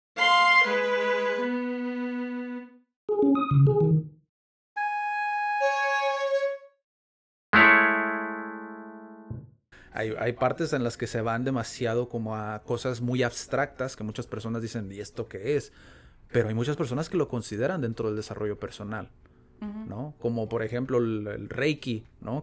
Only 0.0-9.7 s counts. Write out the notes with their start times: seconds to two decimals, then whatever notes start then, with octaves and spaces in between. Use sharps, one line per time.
0.17 F5 C6
0.63 G#3 B4
1.40 B3
3.09 G#4
3.22 C#4
3.35 D#6
3.51 C#3
3.67 G#4
3.81 D#3
4.77 G#5
5.61 C#5
7.53 G#3 A3 E4 C#5